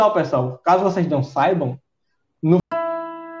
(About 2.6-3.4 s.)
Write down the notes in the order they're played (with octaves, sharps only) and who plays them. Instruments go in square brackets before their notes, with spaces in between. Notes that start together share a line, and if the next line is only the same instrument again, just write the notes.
[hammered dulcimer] E4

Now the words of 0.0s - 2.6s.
ó, oh, pessoal, caso vocês não saibam, no